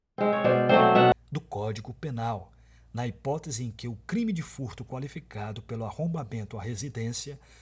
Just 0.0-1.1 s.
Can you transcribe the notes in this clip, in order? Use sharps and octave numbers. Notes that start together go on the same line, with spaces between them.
G#3 C4
C#5
B2 C5 D5
F#3 A3 C4 C5 D5
B2 E5 F#5